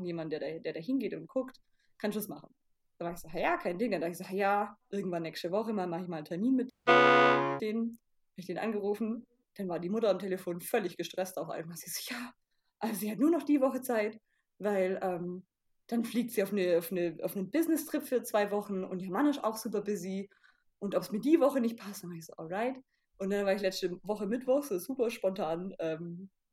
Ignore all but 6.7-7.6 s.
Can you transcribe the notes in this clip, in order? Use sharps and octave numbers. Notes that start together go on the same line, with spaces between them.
C#3 B3 F4